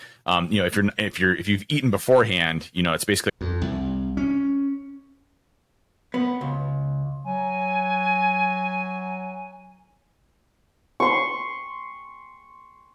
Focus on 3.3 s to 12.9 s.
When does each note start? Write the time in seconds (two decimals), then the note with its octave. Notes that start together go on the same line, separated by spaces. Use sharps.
3.41 F2
3.62 C2
4.17 C#4
6.14 B3
6.41 C#2
7.25 F#3 G#5
11.00 C6 C#6